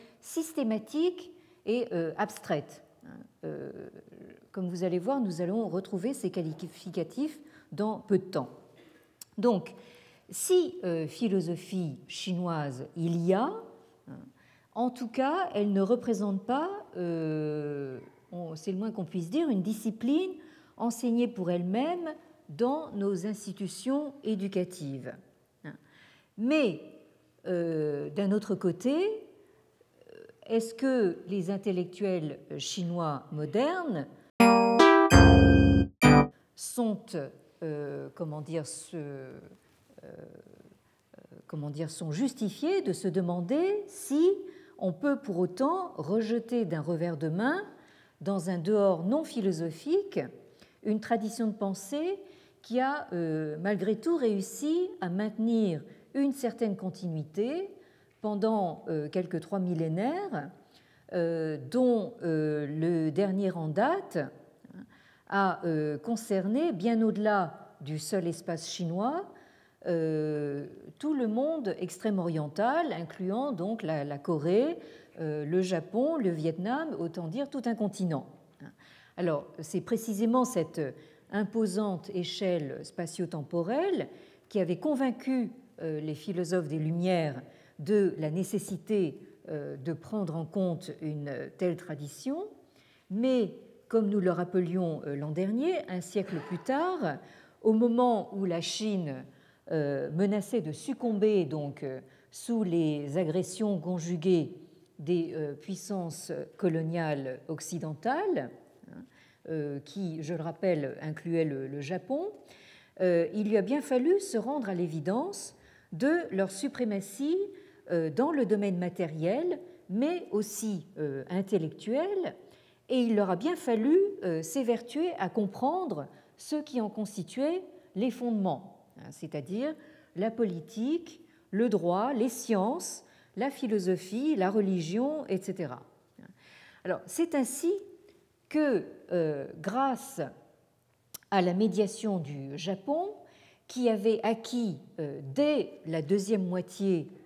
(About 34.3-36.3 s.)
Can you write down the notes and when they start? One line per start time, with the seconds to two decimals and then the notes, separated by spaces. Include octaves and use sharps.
34.40 G3 A#3 D#7
34.79 E4 G4
35.10 C#2 F#2 A2 F3 G6 D#7
36.02 C2 D3 G3 B3 D#5 D7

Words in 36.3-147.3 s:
sont, comment dire, comment dire, sont justifiés de se demander si on peut pour autant rejeter d'un revers de main, dans un dehors non philosophique, une tradition de pensée qui a euh, malgré tout réussi à maintenir une certaine continuité pendant euh, quelques trois millénaires, euh, dont le dernier en date a concerné, bien au-delà du seul espace chinois, tout le monde extrême-oriental, incluant donc la, Corée, le Japon, le Vietnam, autant dire tout un continent. Alors, c'est précisément cette imposante échelle spatio-temporelle qui avait convaincu les philosophes des Lumières de la nécessité de prendre en compte une telle tradition, mais comme nous le rappelions euh, l'an dernier, un siècle plus tard, au moment où la Chine euh, menaçait de succomber donc euh, sous les agressions conjuguées des puissances coloniales occidentales, hein, qui, je le rappelle, incluaient le Japon, il lui a bien fallu se rendre à l'évidence de leur suprématie dans le domaine matériel, mais aussi intellectuel, et il leur a bien fallu euh, s'évertuer à comprendre ce qui en constituait les fondements, hein, c'est-à-dire la politique, le droit, les sciences, la philosophie, la religion, etc. Alors c'est ainsi que, euh, grâce à la médiation du Japon, qui avait acquis euh, dès la deuxième moitié